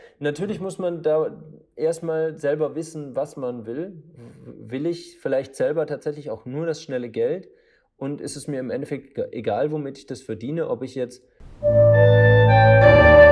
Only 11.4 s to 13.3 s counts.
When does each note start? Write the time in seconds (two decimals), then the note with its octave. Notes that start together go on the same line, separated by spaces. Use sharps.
11.62 A1 D5
11.94 B4 A5
12.48 C#5 G5
12.81 D#2 D5 A5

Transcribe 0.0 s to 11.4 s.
Natürlich muss man da erstmal selber wissen, was man will. Will ich vielleicht selber tatsächlich auch nur das schnelle Geld? Und ist es mir im Endeffekt egal, womit ich das verdiene, ob ich jetzt